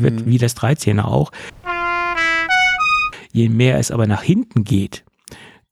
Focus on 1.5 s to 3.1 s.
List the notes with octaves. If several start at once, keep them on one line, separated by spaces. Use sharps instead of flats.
F4
E4
F#5
D#6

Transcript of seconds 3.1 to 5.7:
Je mehr es aber nach hinten geht,